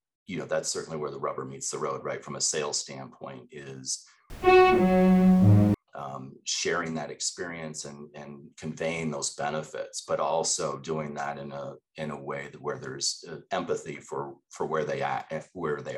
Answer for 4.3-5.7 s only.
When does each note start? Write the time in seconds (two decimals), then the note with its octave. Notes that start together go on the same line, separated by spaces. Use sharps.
4.44 F#4
4.77 F#3
5.41 G#2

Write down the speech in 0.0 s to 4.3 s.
you know that's certainly where the rubber meets the road right from a sales standpoint is